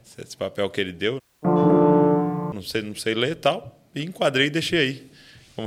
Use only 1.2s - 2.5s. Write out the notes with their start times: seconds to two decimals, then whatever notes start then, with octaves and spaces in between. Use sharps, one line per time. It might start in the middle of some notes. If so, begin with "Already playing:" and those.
1.44 D3 F3
1.63 D#3
1.70 F3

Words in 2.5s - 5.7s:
não sei, não sei ler e tal. E enquadrei e deixei aí, como